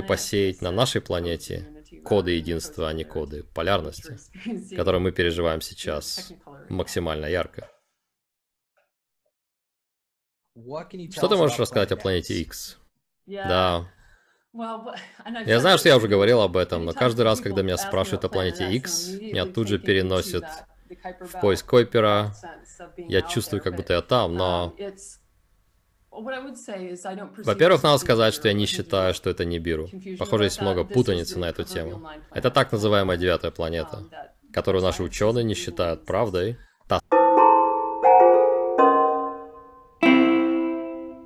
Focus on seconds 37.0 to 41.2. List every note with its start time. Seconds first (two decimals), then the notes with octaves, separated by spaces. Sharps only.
37.12 E4 B4 C5 A5 D6 D#6
37.37 E4 G#4 A4 A5 A#5 C6
38.03 A#4 C5 F#5 G#5 A#5
38.20 F4 G#4 C5
38.34 A4
38.78 C#4 A#4 B4 D#5 C6 D#6
40.03 C4 E4